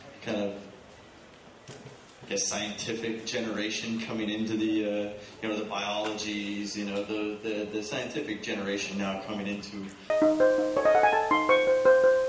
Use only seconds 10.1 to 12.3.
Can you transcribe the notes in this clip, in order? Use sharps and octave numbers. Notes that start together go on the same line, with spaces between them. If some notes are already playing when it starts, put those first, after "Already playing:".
Already playing: D#5
D#4
C5
D#4
A4 C#5
D#5
A4 F#5
G#5
A4 A5
D#4 C6
C5 C#6
C5
C5
C5